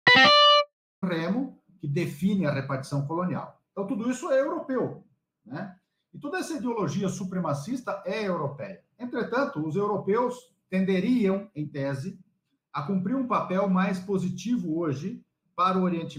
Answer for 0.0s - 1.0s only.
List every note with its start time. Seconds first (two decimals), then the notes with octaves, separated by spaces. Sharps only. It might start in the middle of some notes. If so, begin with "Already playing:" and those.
0.08 B4
0.16 C4
0.24 D5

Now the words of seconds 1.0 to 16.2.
Remo, que define a repartição colonial. Então, tudo isso é europeu, né? E toda essa ideologia supremacista é europeia. Entretanto, os europeus tenderiam, em tese, a cumprir um papel mais positivo hoje para o Oriente